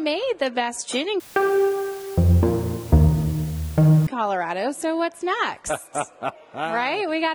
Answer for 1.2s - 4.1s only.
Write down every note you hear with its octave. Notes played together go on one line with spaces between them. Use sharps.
G4
F2
A#2
D#2
D#3